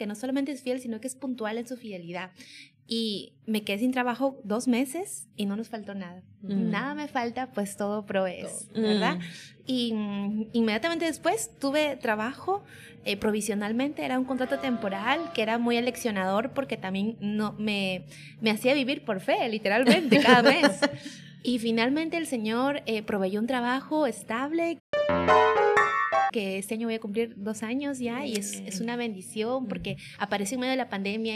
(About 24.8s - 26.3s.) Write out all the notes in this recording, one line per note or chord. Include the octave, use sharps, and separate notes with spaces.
D5
F2
A4 D#5 F#5 B5 C6 F#6
G#4 A#4 C#5 G#5
C#6 D6 E6 A6 A#6 C7
E5 G5 C#6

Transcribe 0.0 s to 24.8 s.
que no solamente es fiel, sino que es puntual en su fidelidad. Y me quedé sin trabajo dos meses y no nos faltó nada. Mm. Nada me falta, pues todo provees, Todo. ¿verdad? Mm. Y mm, inmediatamente después tuve trabajo eh, provisionalmente, era un contrato temporal que era muy eleccionador porque también no, me, me hacía vivir por fe, literalmente, cada mes. Y finalmente el Señor eh, proveyó un trabajo estable